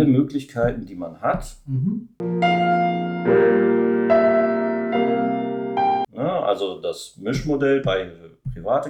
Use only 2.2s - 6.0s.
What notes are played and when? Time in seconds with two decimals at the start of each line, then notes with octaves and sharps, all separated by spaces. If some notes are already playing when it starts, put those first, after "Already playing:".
Already playing: A#2 F3 A#3
2.42 F5
3.25 A#2 G3 A#3
4.10 E5
4.92 C3 G3 A#3 F5
5.77 G5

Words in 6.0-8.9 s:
Ne, also das Mischmodell bei private